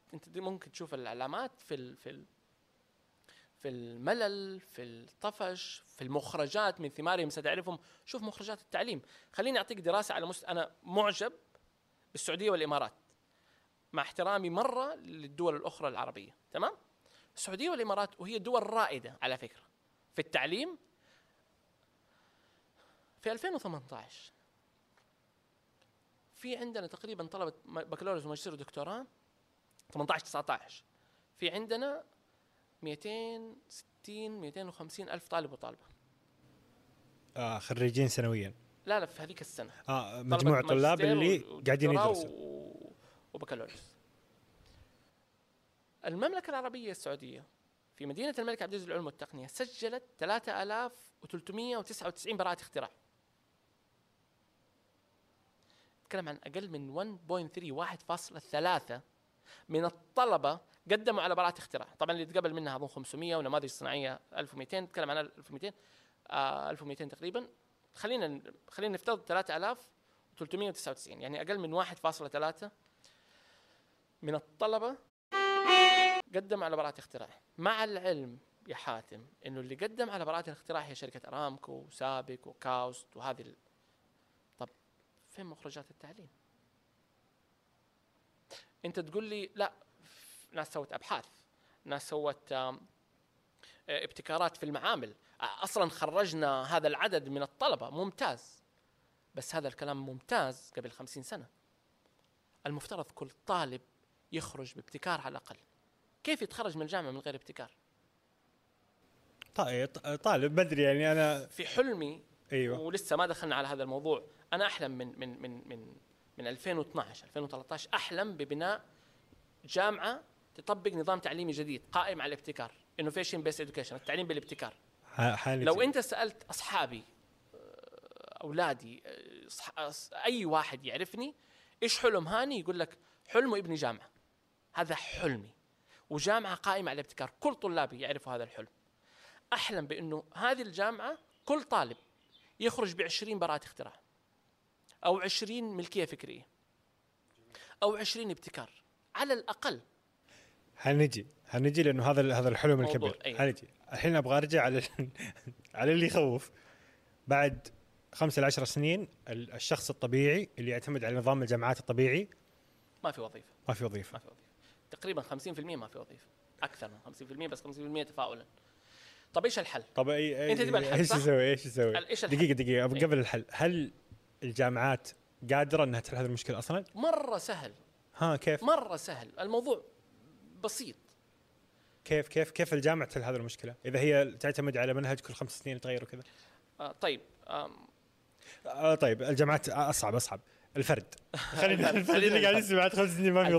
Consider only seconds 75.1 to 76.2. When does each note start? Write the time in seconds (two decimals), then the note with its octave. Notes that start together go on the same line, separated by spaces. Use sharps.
75.32 G4
75.66 F#4